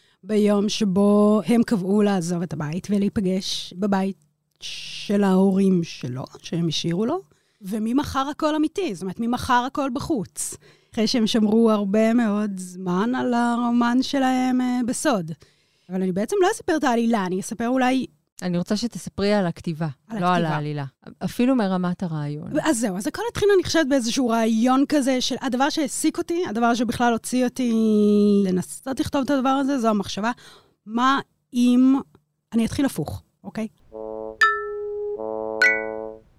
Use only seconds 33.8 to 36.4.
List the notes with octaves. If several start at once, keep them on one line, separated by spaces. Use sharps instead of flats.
A2
G#4 E6 A6
A2
F#6 B6 C#7